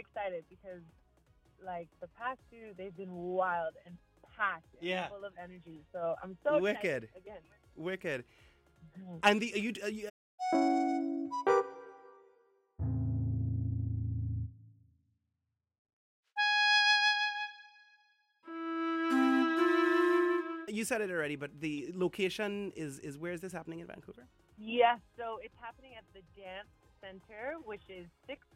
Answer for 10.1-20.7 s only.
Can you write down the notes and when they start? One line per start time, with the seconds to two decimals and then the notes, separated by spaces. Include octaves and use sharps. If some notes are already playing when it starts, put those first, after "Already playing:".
10.40 F#5
10.53 C#4 E4
11.31 B5
11.47 G4 A#4 B4 D6
12.79 E2 A2 C#3 C4
16.37 G#5
18.48 E4
19.10 C4
19.57 F4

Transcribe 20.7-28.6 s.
you said it already, but the location is is where is this happening in Vancouver? Yes, so it's happening at the Dance Center, which is six